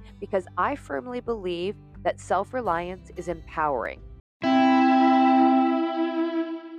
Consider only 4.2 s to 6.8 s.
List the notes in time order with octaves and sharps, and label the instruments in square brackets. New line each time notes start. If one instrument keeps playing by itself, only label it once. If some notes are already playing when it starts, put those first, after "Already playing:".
[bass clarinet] C4 [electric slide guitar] E4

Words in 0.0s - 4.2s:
because I firmly believe that self reliance is empowering